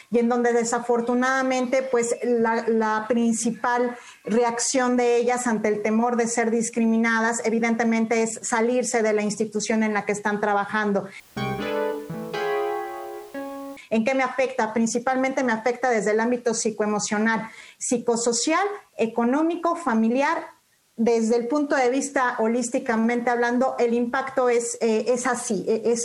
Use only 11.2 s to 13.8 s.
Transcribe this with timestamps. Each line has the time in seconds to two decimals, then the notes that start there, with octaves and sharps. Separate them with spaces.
11.36 C2 G#3 G5 C#6
11.59 G#3 D4 G#4 A4 B4 D5
12.10 E3 A3
12.33 F4 G#4 C#5 E5 G5 B5
13.34 C#4